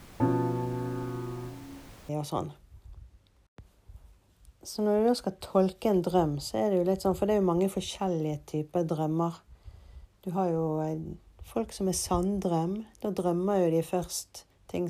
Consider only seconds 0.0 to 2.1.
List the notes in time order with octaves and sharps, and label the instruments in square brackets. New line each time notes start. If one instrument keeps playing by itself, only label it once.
[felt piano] B2 F3 [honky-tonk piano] C#4 F4 A5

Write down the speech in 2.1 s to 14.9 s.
i og sånn. Så når du da skal tolke en drøm, så er det jo litt sånn For det er jo mange forskjellige typer drømmer. Du har jo eh, folk som er sanndrøm. Da drømmer jo de først ting